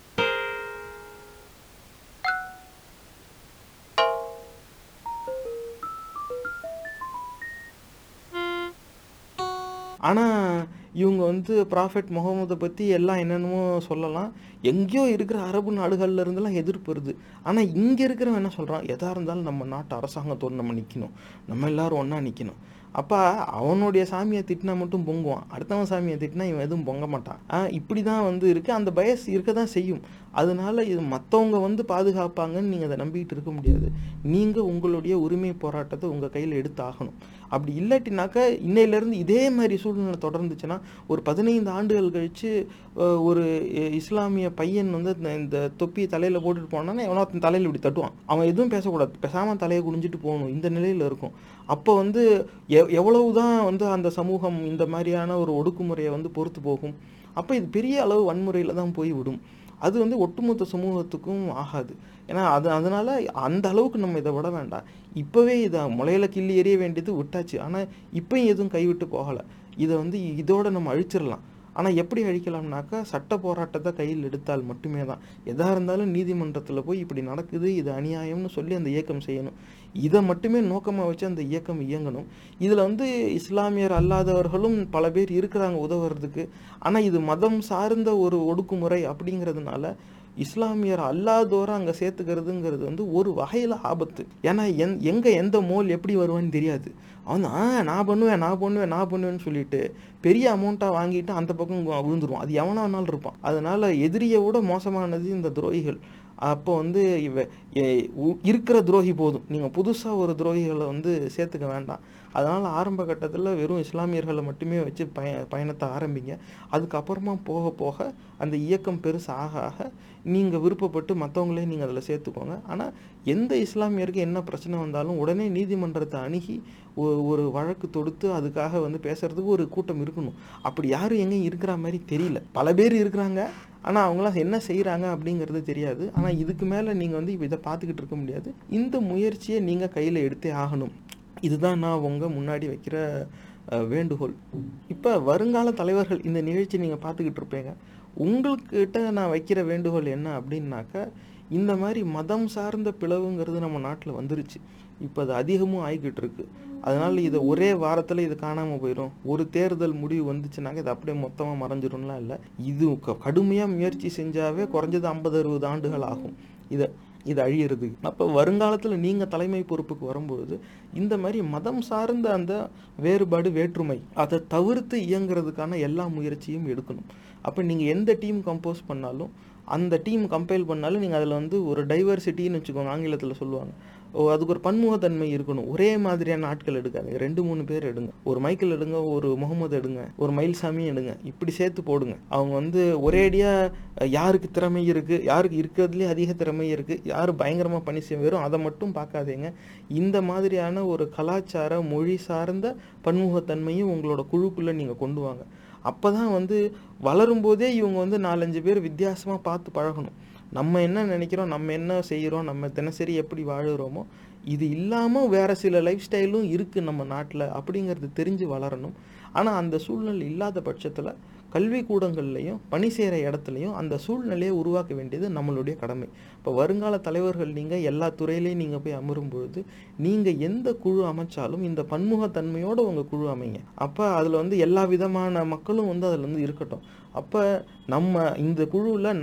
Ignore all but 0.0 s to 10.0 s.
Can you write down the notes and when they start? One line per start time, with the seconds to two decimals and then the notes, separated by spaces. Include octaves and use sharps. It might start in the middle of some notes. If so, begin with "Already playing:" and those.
0.18 G#4 A#4 C5
2.24 F#5 E6 F#6
3.98 A#4 C5 E5 G#5 C6 C#6
5.06 A#5
5.27 C5
5.45 A#4
5.83 E6
6.16 D6
6.30 B4
6.45 F6
6.64 E5
6.85 A6
7.01 C6
7.14 B5
7.42 A#6
8.34 F4
9.39 F#4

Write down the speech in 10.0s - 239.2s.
ஆனால் இவங்க வந்து ப்ராஃபெட் முகமதை பற்றி எல்லாம் என்னென்னமோ சொல்லலாம். எங்கேயோ இருக்கிற அரபு நாடுகளில் இருந்தெல்லாம் எதிர்ப்பு வருது. ஆனால் இங்கே இருக்கிறவன் என்ன சொல்கிறான் எதாக இருந்தாலும் நம்ம நாட்டு அரசாங்கத்தோடு நம்ம நிற்கணும் நம்ம எல்லாரும் ஒன்றா நிற்கணும் அப்போ அவனுடைய சாமியை திட்டினா மட்டும் பொங்குவான். அடுத்தவன் சாமியை திட்டினா இவன் எதுவும் பொங்க மாட்டான். இப்படி தான் வந்து இருக்குது அந்த பயஸ் இருக்க தான் செய்யும். அதனால இது மற்றவங்க வந்து பாதுகாப்பாங்கன்னு நீங்கள் அதை நம்பிக்கிட்டு இருக்க முடியாது. நீங்கள் உங்களுடைய உரிமை போராட்டத்தை உங்கள் கையில் எடுத்து ஆகணும் அப்படி இல்லாட்டினாக்கா இன்னையிலேருந்து இதே மாதிரி சூழ்நிலை தொடர்ந்துச்சுன்னா ஒரு பதினைந்து ஆண்டுகள் கழித்து ஒரு இஸ்லாமிய பையன் வந்து இந்த- இந்த தொப்பியை தலையில் போட்டுட்டு போனான்னா எவனோ தலையில் இப்படி தட்டுவான். அவன் எதுவும் பேசக்கூடாது. பேசாமல் தலையை குடிஞ்சிட்டு போகணும். இந்த நிலையில் இருக்கும். அப்போ வந்து எவ் எவ்வளவு தான் வந்து அந்த சமூகம் இந்த மாதிரியான ஒரு ஒடுக்குமுறையை வந்து பொறுத்து போகும். அப்போ இது பெரிய அளவு வன்முறையில் தான் போய் விடும். அது வந்து ஒட்டுமொத்த சமூகத்துக்கும் ஆகாது. ஏன்னா அது அதனால் அந்த அளவுக்கு நம்ம இதை விட வேண்டாம். இப்போவே இதை முளையில கிள்ளி எறிய வேண்டியது விட்டாச்சு. ஆனால் இப்போயும் எதுவும் கைவிட்டு போகலை. இதை வந்து இதோட நம்ம அழிச்சிடலாம். ஆனால் எப்படி அழிக்கலாம்னாக்கா சட்ட போராட்டத்தை கையில் எடுத்தால் மட்டுமே தான். எதாக இருந்தாலும் நீதிமன்றத்தில் போய் இப்படி நடக்குது இது அநியாயம்னு சொல்லி அந்த இயக்கம் செய்யணும். இதை மட்டுமே நோக்கமாக வச்சு அந்த இயக்கம் இயங்கணும். இதில் வந்து இஸ்லாமியர் அல்லாதவர்களும் பல பேர் இருக்கிறாங்க உதவுறதுக்கு. ஆனால் இது மதம் சார்ந்த ஒரு ஒடுக்குமுறை அப்படிங்கிறதுனால இஸ்லாமியர் அல்லாதோரை அங்கே சேர்த்துக்கிறதுங்கிறது வந்து ஒரு வகையில் ஆபத்து. ஏன்னா எந் எங்கே எந்த மோல் எப்படி வருவான்னு தெரியாது. அவன் ஆ நான் பண்ணுவேன் நான் பண்ணுவேன் நான் பண்ணுவேன்னு சொல்லிட்டு பெரிய அமௌண்ட்டாக வாங்கிட்டு அந்த பக்கம் விழுந்துருவான் அது எவனானாலும் இருப்பான். அதனால் எதிரியை விட மோசமானது இந்த துரோகிகள். அப்போ வந்து இவ எ- உ- இருக்கிற துரோகி போதும். நீங்கள் புதுசாக ஒரு துரோகிகளை வந்து சேர்த்துக்க வேண்டாம். அதனால் ஆரம்ப கட்டத்தில் வெறும் இஸ்லாமியர்களை மட்டுமே வச்சு பய பயணத்தை ஆரம்பிங்க. அதுக்கப்புறமா போக போக அந்த இயக்கம் பெருசு ஆக ஆக நீங்கள் விருப்பப்பட்டு மற்றவங்களே நீங்கள் அதில் சேர்த்துக்கோங்க. ஆனால் எந்த இஸ்லாமியருக்கு என்ன பிரச்சனை வந்தாலும் உடனே நீதிமன்றத்தை அணுகி ஒ- ஒரு வழக்கு தொடுத்து அதுக்காக வந்து பேசுறதுக்கு ஒரு கூட்டம் இருக்கணும். அப்படி யாரும் எங்கேயும் இருக்கிற மாதிரி தெரியல. பல பேர் இருக்கிறாங்க. ஆனால் அவங்களாம் என்ன செய்கிறாங்க அப்படிங்கிறது தெரியாது. ஆனால் இதுக்கு மேலே நீங்கள் வந்து இதை பார்த்துக்கிட்டு இருக்க முடியாது. இந்த முயற்சியை நீங்கள் கையில் எடுத்தே ஆகணும். இதுதான் நான் உங்கள் முன்னாடி வைக்கிற வேண்டுகோள். இப்போ வருங்கால தலைவர்கள் இந்த நிகழ்ச்சி நீங்கள் பார்த்துக்கிட்டு இருப்பீங்க. உங்கள்கிட்ட நான் வைக்கிற வேண்டுகோள் என்ன அப்படின்னாக்கா இந்த மாதிரி மதம் சார்ந்த பிளவுங்கிறது நம்ம நாட்டில் வந்துருச்சு. இப்போ அது அதிகமும் ஆகிக்கிட்டு இருக்கு. அதனால் இதை ஒரே வாரத்தில் இது காணாமல் போயிடும் ஒரு தேர்தல் முடிவு வந்துச்சுனாக்க இது அப்படியே மொத்தமாக மறைஞ்சிரும்லாம் இல்லை. இது கடுமையாக முயற்சி செஞ்சாவே குறைஞ்சது ஐம்பது அறுபது ஆண்டுகள் ஆகும். இதை இது அழியிறது. அப்போ வருங்காலத்தில் நீங்கள் தலைமை பொறுப்புக்கு வரும்பொழுது இந்த மாதிரி மதம் சார்ந்த அந்த வேறுபாடு வேற்றுமை அதை தவிர்த்து இயங்குறதுக்கான எல்லா முயற்சியும் எடுக்கணும். அப்போ நீங்கள் எந்த டீம் கம்போஸ் பண்ணாலும் அந்த டீம் கம்பைல் பண்ணாலும் நீங்கள் அதில் வந்து ஒரு டைவர்சிட்டின்னு வச்சுக்கோங்க ஆங்கிலத்தில் சொல்லுவாங்க. ஓ அதுக்கு ஒரு பன்முகத்தன்மை இருக்கணும். ஒரே மாதிரியான ஆட்கள் எடுக்காதீங்க. ரெண்டு மூணு பேர் எடுங்க. ஒரு மைக்கேல் எடுங்க ஒரு முகமது எடுங்க ஒரு மயில்சாமி எடுங்க. இப்படி சேர்த்து போடுங்க. அவங்க வந்து ஒரேடியாக யாருக்கு திறமை இருக்குது யாருக்கு இருக்கிறதுலே அதிக திறமை இருக்குது யார் பயங்கரமாக பணி செய்ய வெறும் அதை மட்டும் பார்க்காதீங்க. இந்த மாதிரியான ஒரு கலாச்சார மொழி சார்ந்த பன்முகத்தன்மையும் உங்களோட குழுக்குள்ளே நீங்கள் கொண்டு வாங்க. அப்போ தான் வந்து வளரும்போதே இவங்க வந்து நாலஞ்சு பேர் வித்தியாசமாக பார்த்து பழகணும். நம்ம என்ன நினைக்கிறோம் நம்ம என்ன செய்கிறோம் நம்ம தினசரி எப்படி வாழுகிறோமோ இது இல்லாமல் வேறு சில லைஃப் ஸ்டைலும் இருக்குது நம்ம நாட்டில் அப்படிங்கிறது தெரிஞ்சு வளரணும். ஆனால் அந்த சூழ்நிலை இல்லாத பட்சத்தில் கல்விக்கூடங்கள்லையும் பணி செய்கிற இடத்துலையும் அந்த சூழ்நிலையை உருவாக்க வேண்டியது நம்மளுடைய கடமை. இப்போ வருங்கால தலைவர்கள் நீங்கள் எல்லா துறையிலையும் நீங்கள் போய் அமரும் பொழுது நீங்கள் எந்த குழு அமைச்சாலும் இந்த பன்முகத்தன்மையோடு உங்கள் குழு அமைங்க. அப்போ அதில் வந்து எல்லா விதமான மக்களும் வந்து அதில் வந்து இருக்கட்டும். அப்போ நம்ம இந்த குழுவில்